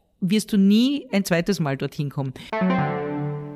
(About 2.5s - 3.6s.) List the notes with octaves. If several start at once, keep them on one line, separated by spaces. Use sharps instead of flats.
A3
F#3
C4
D3